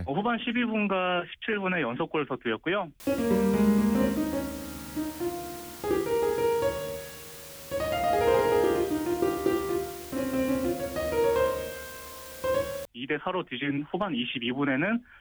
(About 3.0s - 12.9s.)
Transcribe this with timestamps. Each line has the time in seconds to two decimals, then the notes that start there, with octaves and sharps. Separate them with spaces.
3.07 C#4
3.18 A#3
3.31 G3
3.54 G#3
3.78 A#3
3.95 C4
4.01 C#4
4.17 D#4
4.33 C#4
4.96 D#4
5.20 F4
5.84 G#4
5.91 G4
6.06 A#4
6.22 G#4
6.38 A#4
6.62 C#5
7.71 C#5
7.80 D#5
7.92 F5
8.04 D#5
8.13 G#4
8.21 A#4
8.27 C5
8.34 G#4
8.39 A#4
8.52 G#4
8.64 G4
8.75 F4
8.91 D#4
9.06 F4
9.22 G4
9.46 G4
9.69 F4
10.12 C4
10.16 C#4
10.33 C4
10.48 C#4
10.64 F4
10.80 C#5
10.96 D#5
11.12 A#4
11.24 C#5
11.36 C5
12.44 C5
12.54 C#5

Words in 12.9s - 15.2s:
2대 4로 뒤진 후반 22분에는